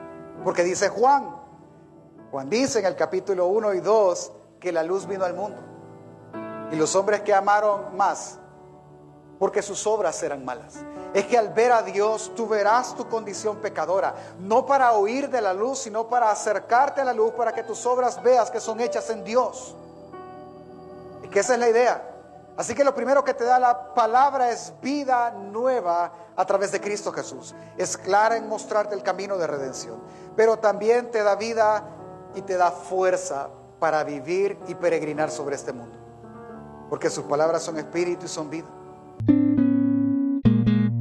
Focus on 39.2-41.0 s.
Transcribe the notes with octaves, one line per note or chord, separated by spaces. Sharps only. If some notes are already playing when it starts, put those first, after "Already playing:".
Already playing: A2
C4 D4
B3 C#4
A#2 G#3 A#3
G#3 A#3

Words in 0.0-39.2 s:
Porque dice Juan, Juan dice en el capítulo 1 y 2 que la luz vino al mundo. Y los hombres que amaron más, porque sus obras eran malas. Es que al ver a Dios tú verás tu condición pecadora, no para huir de la luz, sino para acercarte a la luz, para que tus obras veas que son hechas en Dios. Y que esa es la idea. Así que lo primero que te da la palabra es vida nueva a través de Cristo Jesús. Es clara en mostrarte el camino de redención, pero también te da vida y te da fuerza para vivir y peregrinar sobre este mundo. Porque sus palabras son espíritu y son vida.